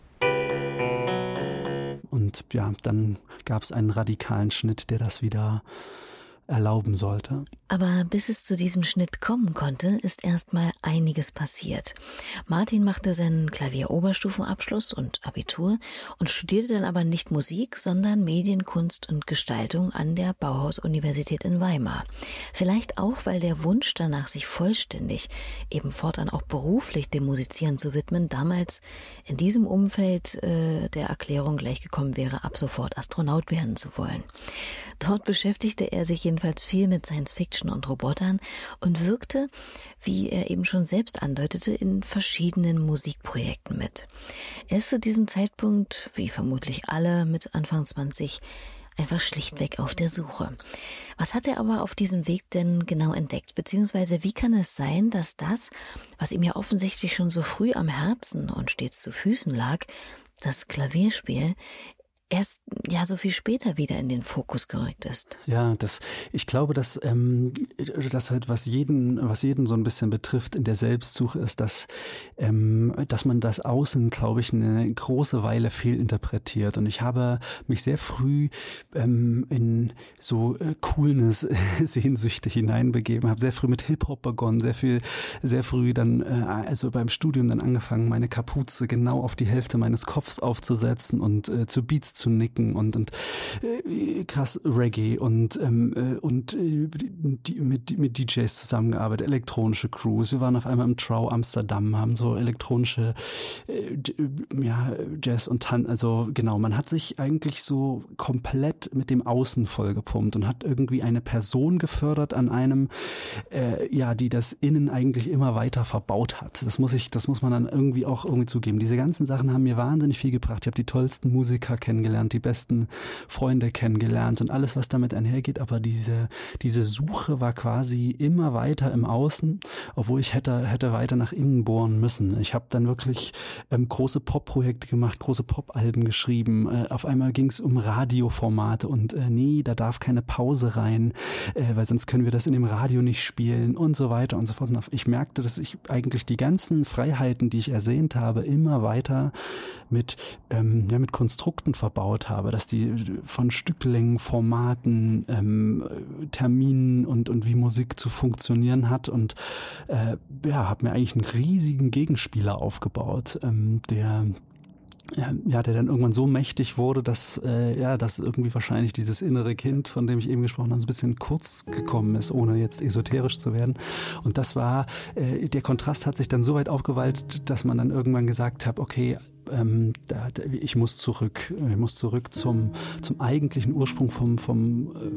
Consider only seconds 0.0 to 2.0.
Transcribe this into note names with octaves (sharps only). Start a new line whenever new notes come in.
C#2 G4 B4
C#2
B2
F#3
C#2
C#2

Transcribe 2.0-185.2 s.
Und ja, dann gab es einen radikalen Schnitt, der das wieder erlauben sollte. Aber bis es zu diesem Schnitt kommen konnte, ist erstmal einiges passiert. Martin machte seinen Klavieroberstufenabschluss und Abitur und studierte dann aber nicht Musik, sondern Medienkunst und Gestaltung an der Bauhaus-Universität in Weimar. Vielleicht auch, weil der Wunsch danach, sich vollständig, eben fortan auch beruflich dem Musizieren zu widmen, damals in diesem Umfeld äh, der Erklärung gleichgekommen wäre, ab sofort Astronaut werden zu wollen. Dort beschäftigte er sich jedenfalls viel mit Science Fiction und Robotern und wirkte, wie er eben schon selbst andeutete, in verschiedenen Musikprojekten mit. Er ist zu diesem Zeitpunkt, wie vermutlich alle mit Anfang 20, einfach schlichtweg auf der Suche. Was hat er aber auf diesem Weg denn genau entdeckt? Beziehungsweise wie kann es sein, dass das, was ihm ja offensichtlich schon so früh am Herzen und stets zu Füßen lag, das Klavierspiel, erst ja so viel später wieder in den Fokus gerückt ist. Ja, das ich glaube, dass ähm, das halt was jeden was jeden so ein bisschen betrifft in der Selbstsuche ist, dass ähm, dass man das Außen, glaube ich, eine große Weile fehlinterpretiert und ich habe mich sehr früh ähm, in so äh, Coolness Sehnsüchte hineinbegeben, habe sehr früh mit Hip Hop begonnen, sehr viel sehr früh dann äh, also beim Studium dann angefangen, meine Kapuze genau auf die Hälfte meines Kopfs aufzusetzen und äh, zu Beats zu nicken und, und äh, krass Reggae und, ähm, äh, und äh, die, mit, mit DJs zusammengearbeitet, elektronische Crews. Wir waren auf einmal im Trau Amsterdam, haben so elektronische äh, ja, Jazz und Tan, also genau, man hat sich eigentlich so komplett mit dem Außen vollgepumpt und hat irgendwie eine Person gefördert an einem, äh, ja, die das Innen eigentlich immer weiter verbaut hat. Das muss ich, das muss man dann irgendwie auch irgendwie zugeben. Diese ganzen Sachen haben mir wahnsinnig viel gebracht. Ich habe die tollsten Musiker kennengelernt kennengelernt, die besten Freunde kennengelernt und alles, was damit einhergeht. Aber diese, diese Suche war quasi immer weiter im Außen, obwohl ich hätte, hätte weiter nach innen bohren müssen. Ich habe dann wirklich ähm, große Pop-Projekte gemacht, große Pop-Alben geschrieben. Äh, auf einmal ging es um Radioformate und äh, nee, da darf keine Pause rein, äh, weil sonst können wir das in dem Radio nicht spielen und so weiter und so fort. Und ich merkte, dass ich eigentlich die ganzen Freiheiten, die ich ersehnt habe, immer weiter mit, ähm, ja, mit Konstrukten verbaut habe, dass die von Stücklängen, Formaten, ähm, Terminen und, und wie Musik zu funktionieren hat und äh, ja, habe mir eigentlich einen riesigen Gegenspieler aufgebaut, ähm, der ja, der dann irgendwann so mächtig wurde, dass äh, ja, dass irgendwie wahrscheinlich dieses innere Kind, von dem ich eben gesprochen habe, so ein bisschen kurz gekommen ist, ohne jetzt esoterisch zu werden. Und das war äh, der Kontrast hat sich dann so weit aufgewaltet, dass man dann irgendwann gesagt hat, okay, ähm, da, ich muss zurück, ich muss zurück zum, zum eigentlichen Ursprung vom, vom,